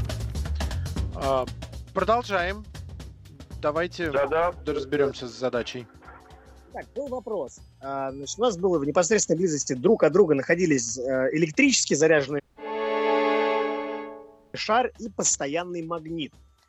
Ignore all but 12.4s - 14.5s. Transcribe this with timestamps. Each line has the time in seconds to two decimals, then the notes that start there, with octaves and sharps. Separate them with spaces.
12.60 A3 D4 G#4 C#5